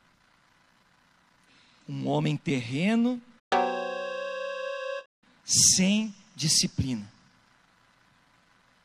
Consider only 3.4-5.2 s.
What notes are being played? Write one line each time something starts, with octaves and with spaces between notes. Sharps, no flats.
F#3 B3 G4 C5 C#5